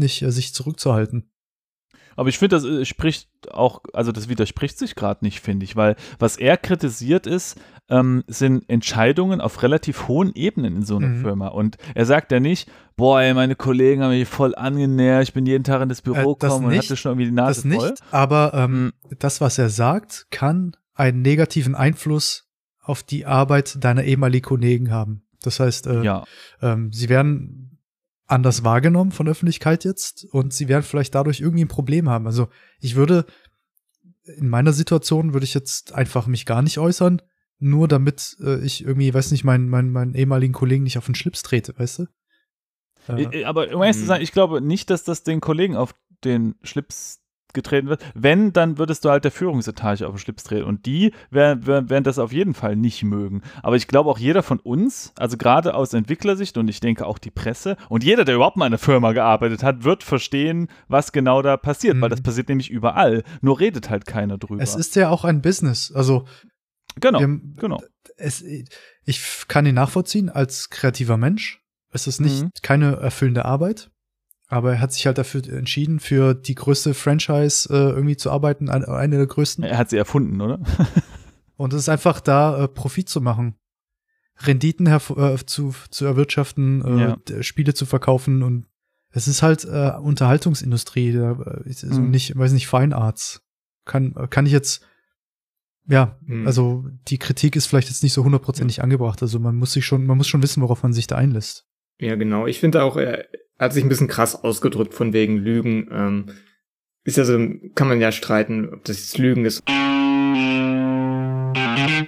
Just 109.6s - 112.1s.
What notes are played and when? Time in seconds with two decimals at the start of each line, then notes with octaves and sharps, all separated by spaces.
109.69 C#3
110.35 C3
111.56 C3
111.66 A#2
111.77 C#3
111.88 D#3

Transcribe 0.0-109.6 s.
nicht äh, sich zurückzuhalten. Aber ich finde, das äh, spricht auch, also das widerspricht sich gerade nicht, finde ich, weil was er kritisiert ist, ähm, sind Entscheidungen auf relativ hohen Ebenen in so einer mhm. Firma. Und er sagt ja nicht, boah, ey, meine Kollegen haben mich voll angenährt, ich bin jeden Tag in das Büro äh, gekommen und hatte schon irgendwie die Nase das voll. Nicht, aber ähm, mhm. das, was er sagt, kann einen negativen Einfluss auf die Arbeit deiner ehemaligen Kollegen haben. Das heißt, äh, ja. ähm, sie werden anders wahrgenommen von der Öffentlichkeit jetzt und sie werden vielleicht dadurch irgendwie ein Problem haben. Also ich würde in meiner Situation würde ich jetzt einfach mich gar nicht äußern, nur damit äh, ich irgendwie, weiß nicht, meinen, meinen, meinen ehemaligen Kollegen nicht auf den Schlips trete, weißt du? Äh, Aber um ehrlich zu sein, ich glaube nicht, dass das den Kollegen auf den Schlips getreten wird. Wenn, dann würdest du halt der Führungsetage auf den Schlips treten. Und die werden, werden das auf jeden Fall nicht mögen. Aber ich glaube auch jeder von uns, also gerade aus Entwicklersicht und ich denke auch die Presse und jeder, der überhaupt mal in einer Firma gearbeitet hat, wird verstehen, was genau da passiert, mhm. weil das passiert nämlich überall. Nur redet halt keiner drüber. Es ist ja auch ein Business. Also Genau, wir, genau. Es, ich kann ihn nachvollziehen als kreativer Mensch. Es ist nicht mhm. keine erfüllende Arbeit. Aber er hat sich halt dafür entschieden, für die größte Franchise äh, irgendwie zu arbeiten, eine der größten. Er hat sie erfunden, oder? und es ist einfach da, äh, Profit zu machen. Renditen äh, zu, zu erwirtschaften, äh, ja. Spiele zu verkaufen und es ist halt äh, Unterhaltungsindustrie, äh, ist mhm. nicht, weiß nicht, Fine Arts. Kann, kann ich jetzt, ja, mhm. also die Kritik ist vielleicht jetzt nicht so hundertprozentig mhm. angebracht. Also man muss sich schon, man muss schon wissen, worauf man sich da einlässt. Ja, genau. Ich finde auch, hat sich ein bisschen krass ausgedrückt von wegen Lügen. Ähm, ist ja so, kann man ja streiten, ob das jetzt Lügen ist